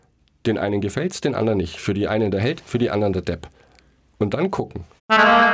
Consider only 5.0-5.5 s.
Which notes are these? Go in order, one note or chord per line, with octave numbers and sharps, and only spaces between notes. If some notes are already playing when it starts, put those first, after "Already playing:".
A3
G#3
A#3